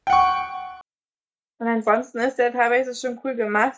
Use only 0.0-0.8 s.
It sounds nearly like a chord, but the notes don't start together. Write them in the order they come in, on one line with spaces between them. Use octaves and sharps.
G5 F#5 C#6